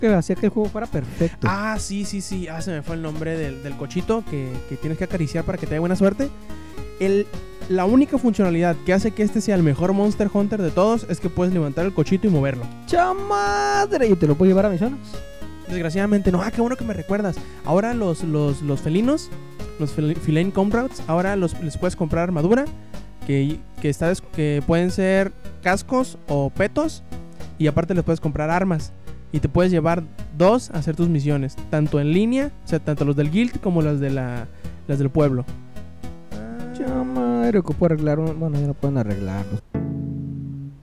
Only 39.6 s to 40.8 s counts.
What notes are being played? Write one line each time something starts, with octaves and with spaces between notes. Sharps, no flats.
F2 C#3 E3 A3